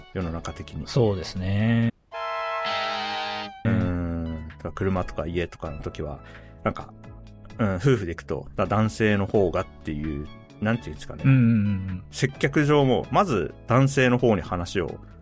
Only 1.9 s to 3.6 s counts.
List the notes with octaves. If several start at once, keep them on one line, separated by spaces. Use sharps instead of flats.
A#4 E5 G#5 A5 C6
G#3 D#4 G5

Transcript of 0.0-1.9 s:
世の中的に。そうですね。